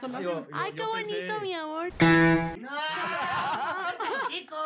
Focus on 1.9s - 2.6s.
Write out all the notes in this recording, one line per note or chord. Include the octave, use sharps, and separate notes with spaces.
E3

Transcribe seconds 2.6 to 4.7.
No, chico.